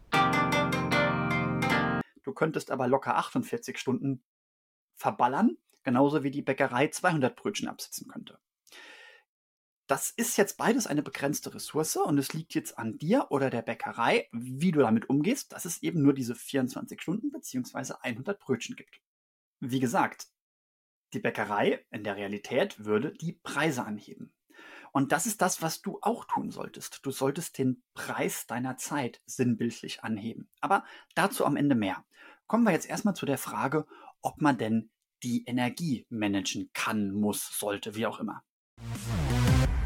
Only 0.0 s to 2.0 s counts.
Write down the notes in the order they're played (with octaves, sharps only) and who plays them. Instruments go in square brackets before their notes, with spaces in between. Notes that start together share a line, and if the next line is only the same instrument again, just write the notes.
[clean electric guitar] F2 C3 D#3 A#3 [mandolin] G4
[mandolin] D4
D4
C4
[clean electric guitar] F2 C3 D#3 A#3 [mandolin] D4
[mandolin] F4
C4
[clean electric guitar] F2 C3 D#3 A#3 [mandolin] D4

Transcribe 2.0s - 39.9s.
Du könntest aber locker 48 Stunden verballern, genauso wie die Bäckerei 200 Brötchen absitzen könnte. Das ist jetzt beides eine begrenzte Ressource und es liegt jetzt an dir oder der Bäckerei, wie du damit umgehst, dass es eben nur diese 24 Stunden beziehungsweise 100 Brötchen gibt. Wie gesagt, die Bäckerei in der Realität würde die Preise anheben. Und das ist das, was du auch tun solltest. Du solltest den Preis deiner Zeit sinnbildlich anheben. Aber dazu am Ende mehr. Kommen wir jetzt erstmal zu der Frage, ob man denn die Energie managen kann, muss, sollte, wie auch immer.